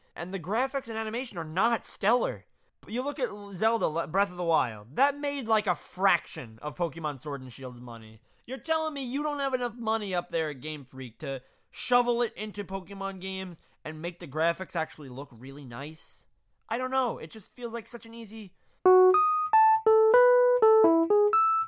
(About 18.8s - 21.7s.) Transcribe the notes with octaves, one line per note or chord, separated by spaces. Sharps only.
F#4
D#6
A5
A4
B4
A4
E4
G#4
E6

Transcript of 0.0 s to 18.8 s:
And the graphics and animation are not stellar. You look at Zelda Breath of the Wild, that made like a fraction of Pokemon Sword and Shield's money. You're telling me you don't have enough money up there at Game Freak to shovel it into Pokemon games and make the graphics actually look really nice? I don't know. It just feels like such an easy.